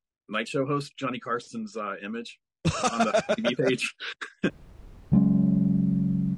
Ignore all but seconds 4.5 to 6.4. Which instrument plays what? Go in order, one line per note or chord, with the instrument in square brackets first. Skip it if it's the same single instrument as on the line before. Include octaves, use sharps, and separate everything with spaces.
[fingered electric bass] C#3 F#3 G#3 C#4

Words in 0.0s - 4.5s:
night show host Johnny Carson's uh, image on the IMDb page.